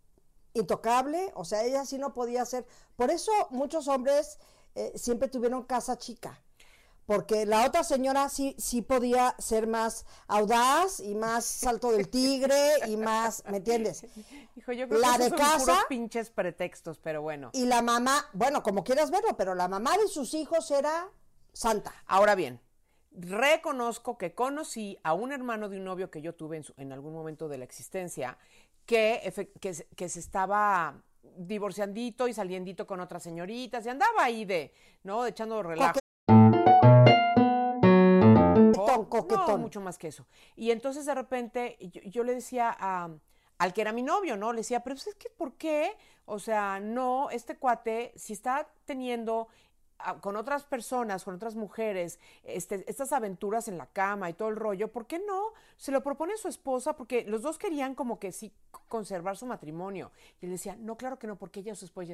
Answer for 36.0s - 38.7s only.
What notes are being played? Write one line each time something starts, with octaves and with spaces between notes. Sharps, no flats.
A2
F4
F#5
B2
F5
B3
F#3
A2
F2
A3